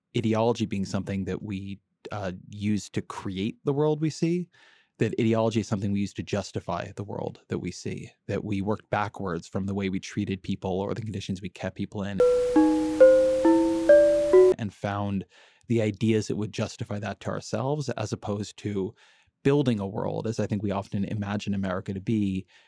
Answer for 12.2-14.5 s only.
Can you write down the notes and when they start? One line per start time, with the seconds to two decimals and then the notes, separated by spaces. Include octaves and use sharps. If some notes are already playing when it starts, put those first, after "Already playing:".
Already playing: B4
12.56 D#4
13.00 C5
13.45 E4
13.89 D5
14.33 F#4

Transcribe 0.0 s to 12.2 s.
ideology being something that we uh, use to create the world we see, that ideology is something we use to justify the world that we see, that we worked backwards from the way we treated people or the conditions we kept people in